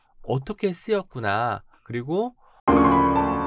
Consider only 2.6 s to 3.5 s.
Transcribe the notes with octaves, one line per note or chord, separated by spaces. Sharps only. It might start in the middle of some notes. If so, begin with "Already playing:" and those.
D2 C#3 F3 A#3 C6
C#6
C6
B5
A5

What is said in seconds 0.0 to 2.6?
어떻게 쓰였구나. 그리고